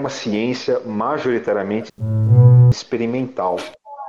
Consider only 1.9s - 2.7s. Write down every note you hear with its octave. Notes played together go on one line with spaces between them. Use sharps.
A2
B2